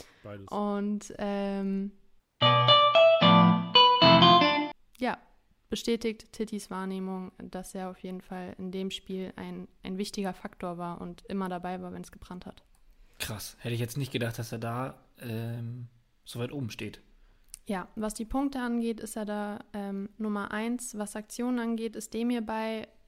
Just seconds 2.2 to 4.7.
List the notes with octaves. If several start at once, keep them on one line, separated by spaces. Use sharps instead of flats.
B2 B3 D5
D5
E5
A2 F3 B3 D5
B4
F2 C3 E3 A3 E4
F4
D4